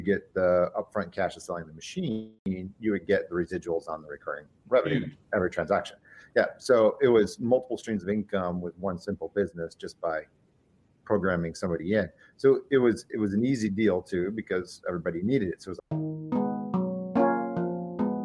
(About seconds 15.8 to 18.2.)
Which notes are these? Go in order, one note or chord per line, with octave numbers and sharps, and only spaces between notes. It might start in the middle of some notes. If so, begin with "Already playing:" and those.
D#3
G#3 B3
F#3
A#3 C#4 F4
F3
G#3 B3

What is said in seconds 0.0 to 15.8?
get the upfront cash of selling the machine, you would get the residuals on the recurring revenue mm. every transaction. Yeah. So it was multiple streams of income with one simple business just by programming somebody in. So it was it was an easy deal too because everybody needed it. So it was